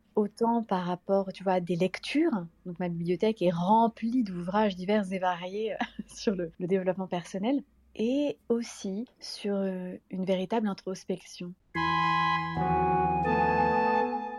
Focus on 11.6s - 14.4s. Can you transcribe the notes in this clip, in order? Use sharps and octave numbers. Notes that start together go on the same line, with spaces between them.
E2 E3 G#5 B5 C6
D#2 F3 F#4 G#5
A3 B3 A5 D#6